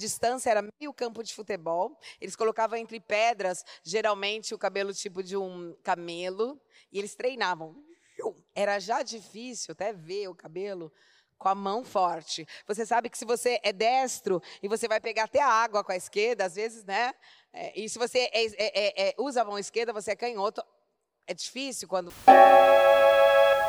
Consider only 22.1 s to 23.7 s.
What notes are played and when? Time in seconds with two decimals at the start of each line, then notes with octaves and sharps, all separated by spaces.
22.28 F#4 C#5 D5 E5 G5 G#5